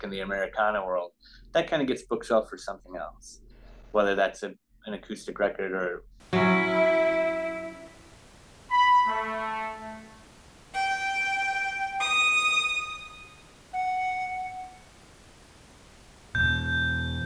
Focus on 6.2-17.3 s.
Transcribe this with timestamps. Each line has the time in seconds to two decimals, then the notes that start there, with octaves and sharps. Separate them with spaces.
6.33 F#3 C#4 E4
8.71 B5
9.06 A3
10.74 G5
11.99 D#6
13.73 F#5
16.35 E2 B2 G6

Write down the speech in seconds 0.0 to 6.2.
in the americana world that kind of gets bookshelf for something else whether that's a, an acoustic record or